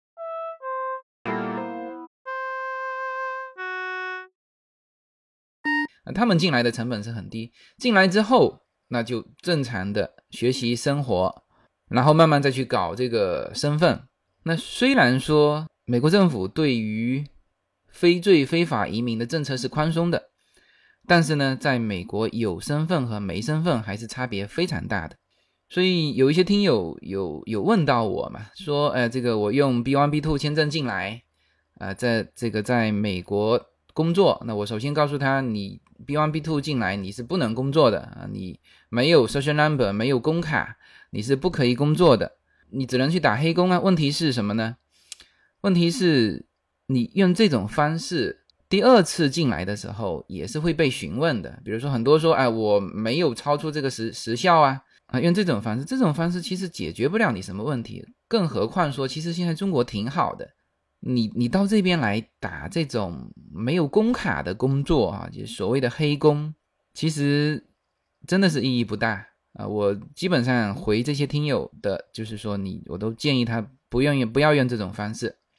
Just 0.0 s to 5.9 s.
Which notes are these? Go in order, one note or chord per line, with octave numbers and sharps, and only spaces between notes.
E5
C5
A#2 G3 A#3 B3 E4 A4
C5
C5
F#4
D4 A#5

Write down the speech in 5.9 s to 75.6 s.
啊，他们进来的成本是很低。进来之后，那就正常的学习生活，然后慢慢再去搞这个身份。那虽然说美国政府对于非罪非法移民的政策是宽松的。但是呢，在美国有身份和没身份还是差别非常大的，所以有一些听友有有问到我嘛，说，呃，这个我用 B one B two 签证进来，啊，在这个在美国 工作，那我首先告诉他，你 B one B two 进来你是不能工作的啊，你没有 social number，没有工卡，你是不可以工作的，你只能去打黑工啊。问题是什么呢？问题是你用这种方式。第二次进来的时候也是会被询问的，比如说很多说，哎，我没有超出这个时时效啊，用这种方式，这种方式其实解决不了你什么问题，更何况说，其实现在中国挺好的，你你到这边来打这种没有工卡的工作啊，就所谓的黑工，其实真的是意义不大啊。我基本上回这些听友的，就是说你，我都建议他不愿意不要用这种方式，